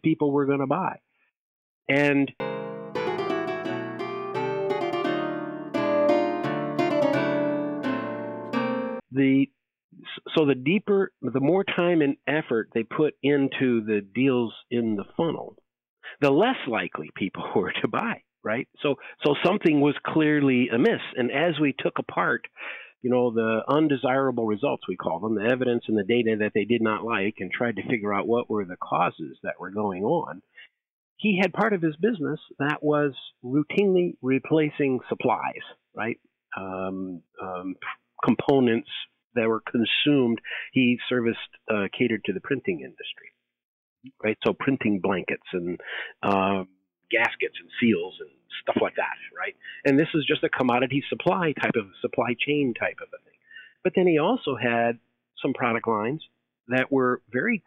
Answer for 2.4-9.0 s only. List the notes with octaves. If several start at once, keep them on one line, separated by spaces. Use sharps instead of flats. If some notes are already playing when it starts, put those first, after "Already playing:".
Already playing: C#3 E3 G#3 A#4 C5
A2 E3 G#3 A4 B4
F#4 G#4
F4 G4
E4 F#4
E4 F#4
B2 F#3 A3 E4 F#4
F4 G4
C3 D#3 G3 G4 A4
F#4 G#4
F4 G4
F4 G4
D3 F#3 A3 D#4 F4
B2 G#3 D4 E4
D#4 F4
D3 F#3 A3
D#4 F4
D4 E4
C#4 D#4
C#3 F#3 A3 D4 E4
A#2 F#3 A3 C4 D4
C3 F3 A3 A#3 C4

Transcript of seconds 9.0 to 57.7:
the so the deeper, the more time and effort they put into the deals in the funnel, the less likely people were to buy right? So so something was clearly amiss. And as we took apart, you know, the undesirable results we call them, the evidence and the data that they did not like, and tried to figure out what were the causes that were going on. He had part of his business that was routinely replacing supplies, right? Um, um, components that were consumed. He serviced, uh, catered to the printing industry, right? So printing blankets and um, gaskets and seals and stuff like that, right? And this is just a commodity supply type of supply chain type of a thing. But then he also had some product lines that were very